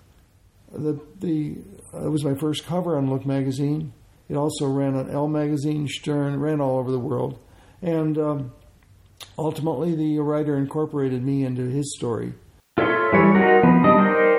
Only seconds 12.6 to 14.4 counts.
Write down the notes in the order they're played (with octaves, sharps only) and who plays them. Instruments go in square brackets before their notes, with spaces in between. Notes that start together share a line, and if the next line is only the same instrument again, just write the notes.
[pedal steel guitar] F4 A4 C#5 E5 C6
E3 G3 C#5
D#4 F4 F#4 A#4
F3 B3
G3 D4 D#5 D#6
D#4 A#4 C5 D5 G5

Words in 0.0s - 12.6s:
the the it was my first cover on Look magazine. It also ran on Elle magazine, Stern, ran all over the world, and um, ultimately the writer incorporated me into his story,